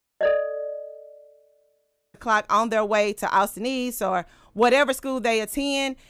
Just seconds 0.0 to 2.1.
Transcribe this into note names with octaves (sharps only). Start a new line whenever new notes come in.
A4 D5 D#5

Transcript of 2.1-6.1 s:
o'clock on their way to Austin East or whatever school they attend,